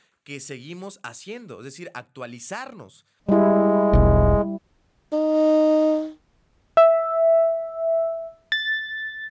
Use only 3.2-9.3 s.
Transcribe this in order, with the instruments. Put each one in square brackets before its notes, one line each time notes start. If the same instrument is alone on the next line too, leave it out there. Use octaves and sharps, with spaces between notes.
[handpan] G3 E4 [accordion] G#3
[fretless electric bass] E1 B1
[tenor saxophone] D#4
[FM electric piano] E5
A6